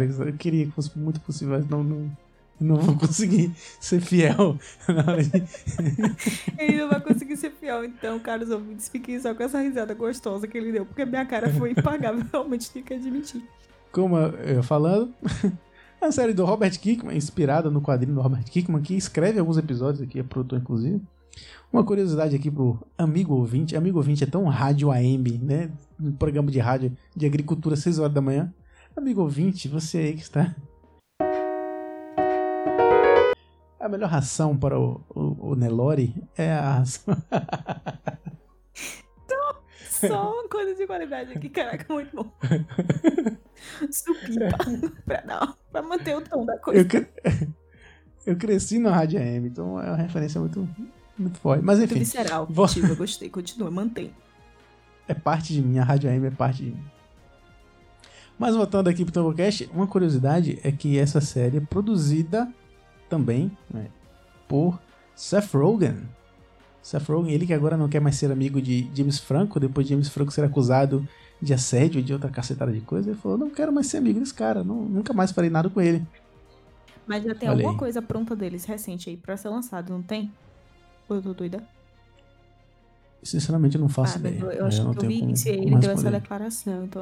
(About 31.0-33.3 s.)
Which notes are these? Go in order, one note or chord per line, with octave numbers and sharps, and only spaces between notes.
D#4 F#4
D#4 F#4
D#4 F#4
F#4 A#4
G#4 B4
A#4 C#5
G#4 B4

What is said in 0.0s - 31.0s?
Eu queria que fosse muito possível, mas não, não, não vou conseguir ser fiel. Ele não vai conseguir ser fiel, então, caros ouvintes, fiquem só com essa risada gostosa que ele deu, porque minha cara foi impagável, realmente tenho que admitir. Como eu falando, a série do Robert Kickman, inspirada no quadrinho do Robert Kickman, que escreve alguns episódios aqui, é produtor inclusive. Uma curiosidade aqui pro amigo ouvinte, amigo ouvinte é tão rádio AM, né? Um programa de rádio de agricultura 6 horas da manhã. Amigo ouvinte, você aí que está